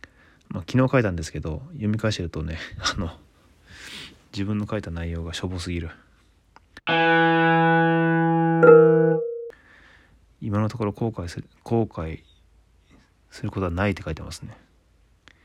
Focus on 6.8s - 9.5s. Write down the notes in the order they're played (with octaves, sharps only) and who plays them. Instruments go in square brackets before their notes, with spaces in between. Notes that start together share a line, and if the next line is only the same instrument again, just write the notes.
[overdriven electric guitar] E3
[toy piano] A#4 B4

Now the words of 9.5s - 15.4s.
今のところ後悔する後悔することはないって書いてますね。